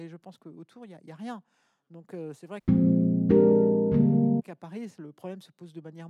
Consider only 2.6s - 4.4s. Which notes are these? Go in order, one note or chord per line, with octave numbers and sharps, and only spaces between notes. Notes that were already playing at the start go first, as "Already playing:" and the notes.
A#2 F3 G#3 C4
G#3 D4 G4 A#4
D3 G3 A#3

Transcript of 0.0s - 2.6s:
et je pense qu'autour, il n'y a, rien. Donc euh, c'est vrai